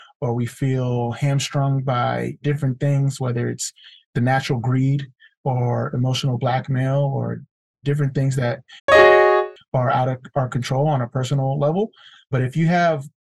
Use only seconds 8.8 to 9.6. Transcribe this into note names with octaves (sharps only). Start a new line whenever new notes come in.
F#4 G#4 C#5 D#5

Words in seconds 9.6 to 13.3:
are out of our control on a personal level. But if you have